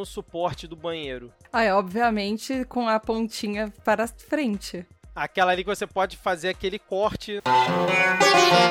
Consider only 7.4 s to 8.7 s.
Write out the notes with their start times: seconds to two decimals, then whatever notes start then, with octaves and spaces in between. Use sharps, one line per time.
7.46 B2
7.68 F2
7.88 F#3
8.20 G4 C#5
8.34 F4 F#4
8.51 F3 A#3